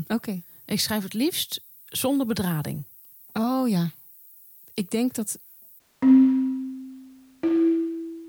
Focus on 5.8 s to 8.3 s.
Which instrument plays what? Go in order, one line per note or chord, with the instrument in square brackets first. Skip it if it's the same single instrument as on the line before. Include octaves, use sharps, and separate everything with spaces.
[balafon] C4
E4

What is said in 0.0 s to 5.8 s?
Oké. Ik schrijf het liefst zonder bedrading. Oh ja. Ik denk dat